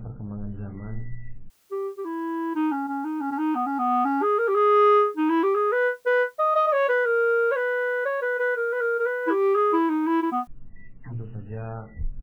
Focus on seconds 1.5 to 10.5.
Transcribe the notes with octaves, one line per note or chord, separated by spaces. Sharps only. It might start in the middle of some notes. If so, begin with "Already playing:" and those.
G4
G4
E4
D#4
C#4
C#4
D#4
C#4
C#4
D#4
B3
C#4
B3
C#4
G#4
A#4
G4
G#4
D#4
E4
G4
G#4
B4
B4
D#5
D#5
D#5
C#5
B4
A#4
C#5
B4
C#5
B4
B4
A#4
B4
A#4
A#4
B4
E4
G4
G#4
E4
D#4
E4
E4
B3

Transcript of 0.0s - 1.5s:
perkembangan zaman